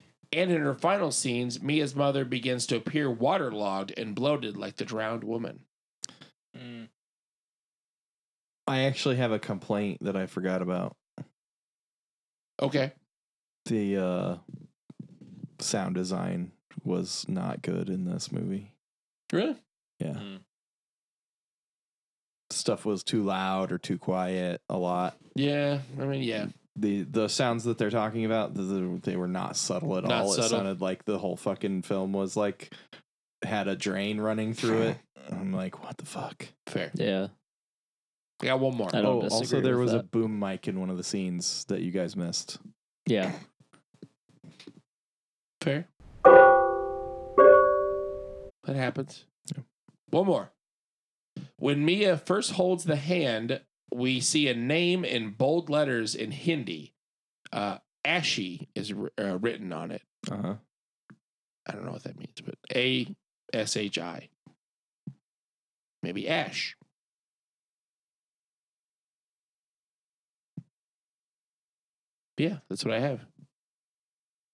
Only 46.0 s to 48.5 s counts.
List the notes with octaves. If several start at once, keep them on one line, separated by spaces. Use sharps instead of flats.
F4 G4 B4 C5 G5 D6
G4 C5 D5